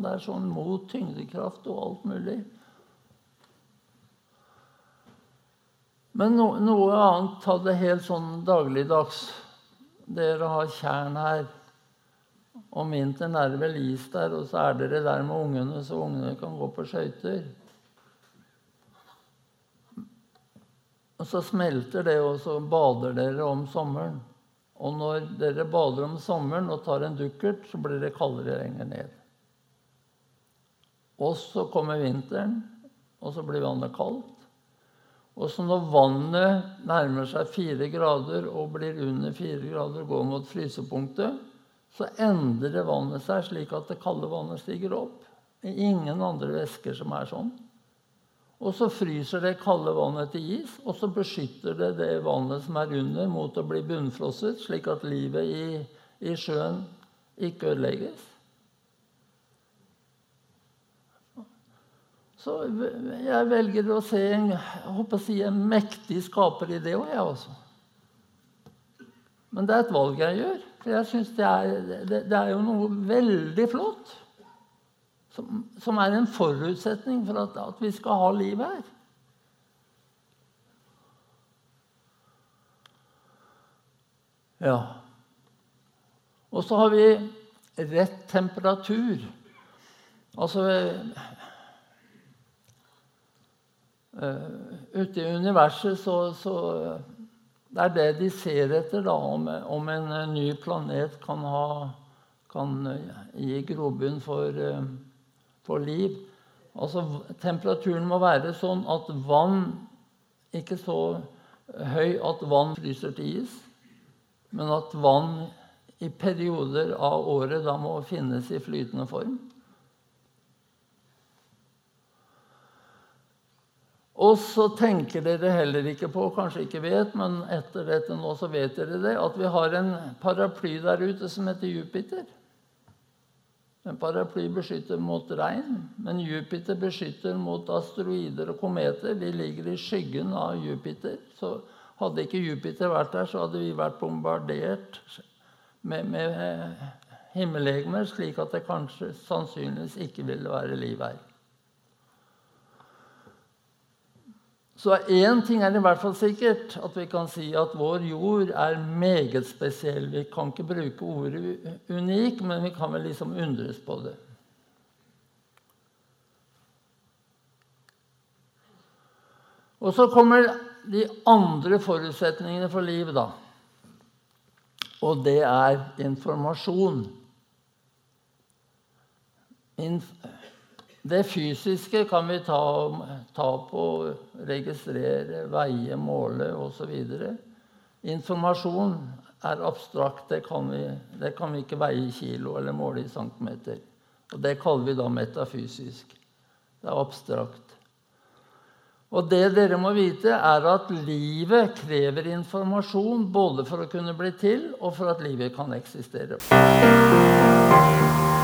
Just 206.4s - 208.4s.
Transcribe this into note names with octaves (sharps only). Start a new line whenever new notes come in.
C2
A#3
F3
A#3
D#2 C6
D#2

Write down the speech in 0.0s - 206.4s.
der sånn mot tyngdekraft og alt mulig. Men no, noe annet ta det helt sånn dagligdags. Dere har tjern her. Om vinteren er det vel is der, og så er dere der med ungene, så ungene kan gå på skøyter. Og så smelter det, og så bader dere om sommeren. Og når dere bader om sommeren og tar en dukkert, så blir det kaldere lenger ned. Og så kommer vinteren, og så blir vannet kaldt. Og så når vannet nærmer seg fire grader og blir under fire grader går mot frysepunktet, så endrer vannet seg slik at det kalde vannet stiger opp. Er ingen andre væsker som er sånn. Og så fryser det kalde vannet til is, og så beskytter det det vannet som er under, mot å bli bunnfrosset, slik at livet i, i sjøen ikke ødelegges. Så jeg velger å se en, jeg håper å si, en mektig skaper i det òg, jeg også. Men det er et valg jeg gjør. For jeg syns det, det, det er jo noe veldig flott som, som er en forutsetning for at, at vi skal ha liv her. Ja. Og så har vi rett temperatur. Altså uh, Ute i universet så, så, Det er det de ser etter, da, om, om en ny planet kan, ha, kan gi grobunn for uh, for liv. Altså temperaturen må være sånn at vann ikke så høy at vann fryser til is, men at vann i perioder av året da må finnes i flytende form. Og så tenker dere heller ikke på, kanskje ikke vet, men etter dette nå så vet dere det, at vi har en paraply der ute som heter Jupiter. En paraply beskytter mot regn, men Jupiter beskytter mot asteroider og kometer. De ligger i skyggen av Jupiter. Så hadde ikke Jupiter vært der, så hadde vi vært bombardert med, med himmellegemer, slik at det kanskje sannsynligvis ikke ville være liv her. Så én ting er i hvert fall sikkert, at vi kan si at vår jord er meget spesiell. Vi kan ikke bruke ordet unik, men vi kan vel liksom undres på det. Og så kommer de andre forutsetningene for liv, da. Og det er informasjon. Inf det fysiske kan vi ta, ta på, registrere, veie, måle osv. Informasjon er abstrakt. Det kan, vi, det kan vi ikke veie i kilo eller måle i centimeter. Og det kaller vi da metafysisk. Det er abstrakt. Og det dere må vite, er at livet krever informasjon både for å kunne bli til, og for at livet kan eksistere